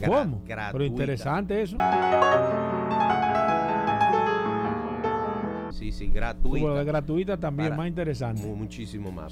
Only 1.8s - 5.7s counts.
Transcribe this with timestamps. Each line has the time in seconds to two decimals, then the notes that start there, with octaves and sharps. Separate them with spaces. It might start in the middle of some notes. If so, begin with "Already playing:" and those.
Already playing: F#2 F#3 E5 F#5 G#5
1.92 F#3 G#5
2.02 F#5
2.12 F#2 D#5
2.22 C#5
2.31 C3 D#5
2.51 A3
2.70 F#3
2.90 A3 A5
3.00 G#5
3.09 C#2 F#5
3.22 G#5
3.29 C#2
3.35 E5
3.48 E3 G#5
3.68 G#3 A5
3.87 A1 G#5
4.01 G#5
4.07 F#3
4.13 A4
4.26 F#3 G#4
4.46 A2
4.64 D#2
4.84 E1
5.04 D#2 A4
5.24 G#3
5.43 E3